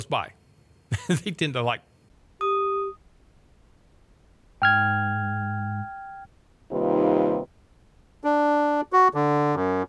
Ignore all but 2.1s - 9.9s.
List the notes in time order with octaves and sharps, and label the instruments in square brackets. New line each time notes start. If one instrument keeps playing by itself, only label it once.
[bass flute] G4 [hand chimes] D#6
[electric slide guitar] G#2 [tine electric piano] G5 F6 G#6
[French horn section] D#2 C3 G3 D#4 F4 B4
[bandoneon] D4
F#4
D3
F#2